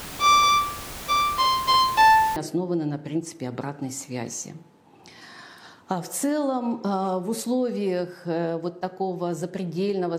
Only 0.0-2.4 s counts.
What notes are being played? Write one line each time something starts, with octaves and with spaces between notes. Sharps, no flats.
D6
D6
C6
C6
A5